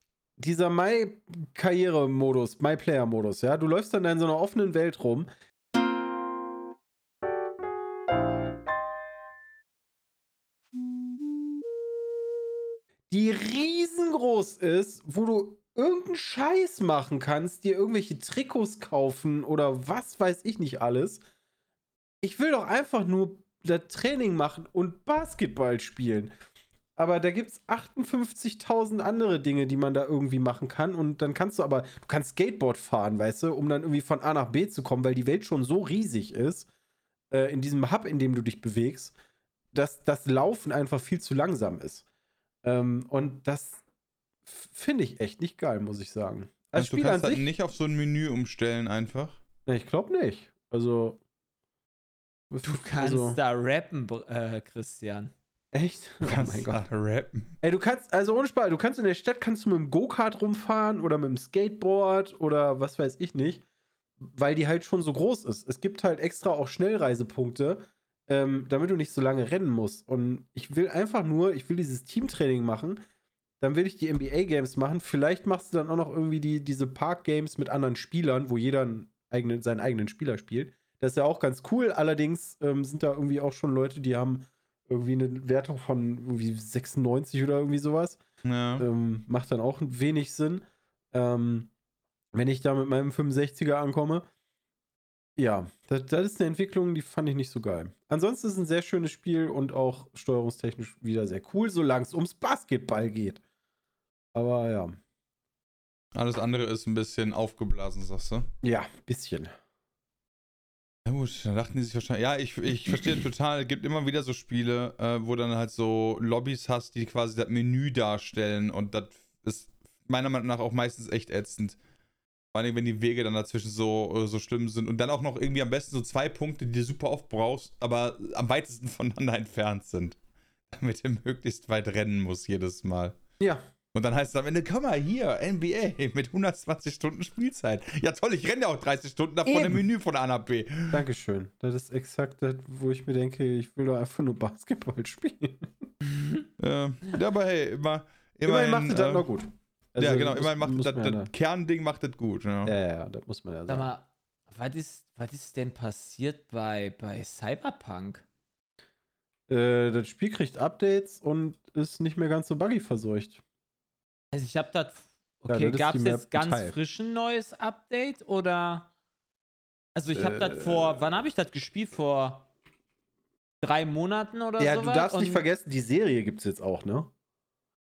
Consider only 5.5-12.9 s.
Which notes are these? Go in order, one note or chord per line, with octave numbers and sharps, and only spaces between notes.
A#3 C4 F4
F#4 G4 A4 D5
F#4 G#4
A#1 E4 G4 C5 F5
D#5 G5 C6 A6
B3
D4
A#4